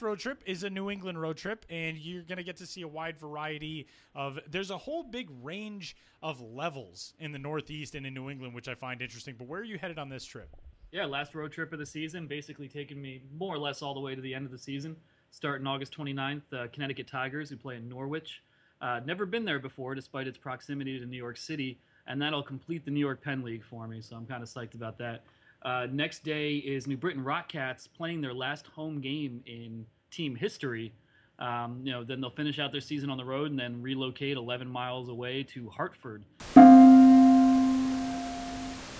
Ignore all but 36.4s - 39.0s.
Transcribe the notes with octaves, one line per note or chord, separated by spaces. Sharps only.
C4 F5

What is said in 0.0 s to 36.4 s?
road trip is a New England road trip, and you're going to get to see a wide variety of. There's a whole big range of levels in the Northeast and in New England, which I find interesting. But where are you headed on this trip? Yeah, last road trip of the season, basically taking me more or less all the way to the end of the season. Starting August 29th, uh, Connecticut Tigers, who play in Norwich. Uh, never been there before, despite its proximity to New York City, and that'll complete the New York Penn League for me, so I'm kind of psyched about that. Uh, next day is New Britain Rockcats playing their last home game in team history. Um, you know, then they'll finish out their season on the road and then relocate 11 miles away to Hartford